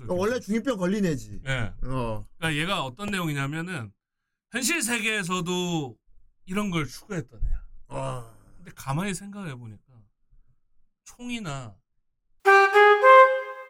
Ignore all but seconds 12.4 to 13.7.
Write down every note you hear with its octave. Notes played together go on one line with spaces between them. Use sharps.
G4
G#4
C5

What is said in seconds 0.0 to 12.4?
어, 원래 중이병 걸린 애지. 예. 어. 그러니까 얘가 어떤 내용이냐면은 현실 세계에서도 이런 걸 추구했던 애야. 아. 근데 가만히 생각해 보니까 총이나